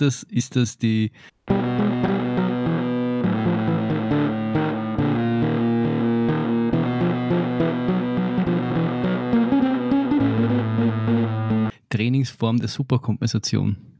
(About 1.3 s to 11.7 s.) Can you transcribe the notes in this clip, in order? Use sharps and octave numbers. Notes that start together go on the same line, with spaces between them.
B2 G3
G#3
F#3
G3
F#3
E3
A2 F#3
F3
E3
D#3
D3
D#3
A#2 D3
D#3
D#3
D#3
B2 E3
F3
F3
E3
F#3
F#3
F#3
B2 F3
F3
E3
F#3
A#3
C#4
C4
C#4
D4
A2 C#4
A#3
B3
A#3
A#3
A3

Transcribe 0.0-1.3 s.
das, ist das die